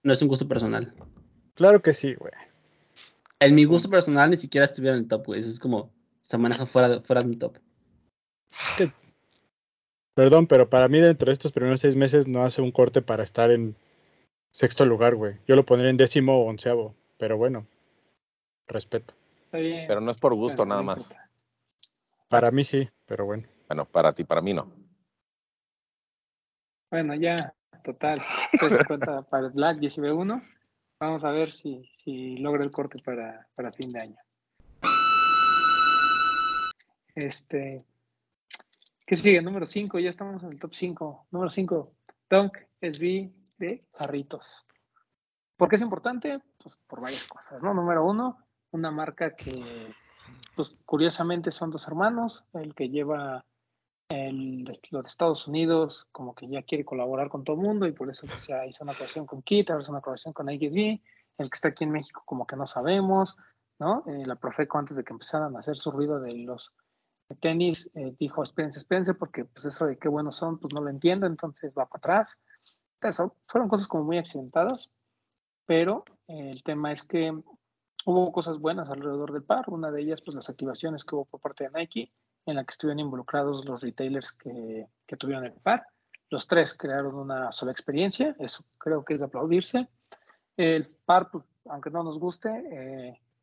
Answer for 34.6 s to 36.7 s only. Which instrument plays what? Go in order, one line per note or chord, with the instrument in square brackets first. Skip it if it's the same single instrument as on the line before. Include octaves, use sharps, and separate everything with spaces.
[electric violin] E6 F#6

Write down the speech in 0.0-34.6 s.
No es un gusto personal. Claro que sí, güey. En mi gusto personal ni siquiera estuviera en el top, güey. Eso es como se maneja fuera de, fuera de un top. Perdón, pero para mí dentro de estos primeros seis meses no hace un corte para estar en sexto lugar, güey. Yo lo pondría en décimo o onceavo, pero bueno, respeto. Pero no es por gusto nada más. Para mí sí, pero bueno. Bueno, para ti, para mí no. Bueno, ya, total. Entonces cuenta para el Black 19 Vamos a ver si, si logra el corte para, para fin de año.